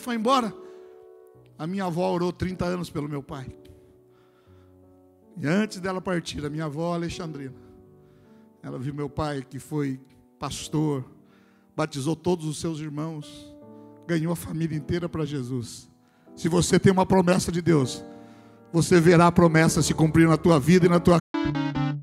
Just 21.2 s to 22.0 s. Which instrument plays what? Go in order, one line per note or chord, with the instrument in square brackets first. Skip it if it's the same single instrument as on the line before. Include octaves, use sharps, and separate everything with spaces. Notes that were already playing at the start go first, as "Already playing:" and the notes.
[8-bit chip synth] D4 E4
[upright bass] D3
[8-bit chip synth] C#4 D#4
[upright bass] D3 [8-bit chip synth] C4 D4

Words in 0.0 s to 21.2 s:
foi embora. A minha avó orou 30 anos pelo meu pai. E antes dela partir, a minha avó Alexandrina, ela viu meu pai que foi pastor, batizou todos os seus irmãos, ganhou a família inteira para Jesus. Se você tem uma promessa de Deus, você verá a promessa se cumprir na tua vida e na tua